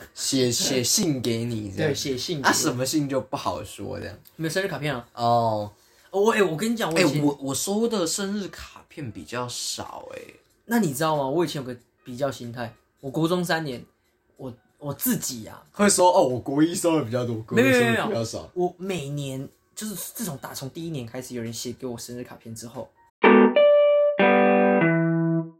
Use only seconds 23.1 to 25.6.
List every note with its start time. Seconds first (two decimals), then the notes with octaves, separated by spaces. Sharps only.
23.24 G#3 B3 F#4 G4 A4 A#4
23.56 D5
24.19 G3 B3
24.81 E3